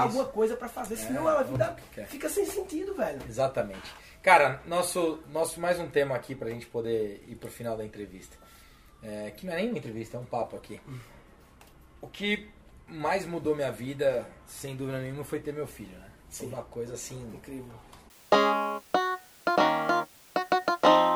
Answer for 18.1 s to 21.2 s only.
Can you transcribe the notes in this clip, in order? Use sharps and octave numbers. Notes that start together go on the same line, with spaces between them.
G#3 C#4 G#4
F#4
F4
D#3 A#3 C#4 F#4
F4
F#4
F#4
F4
F3 C4 D#4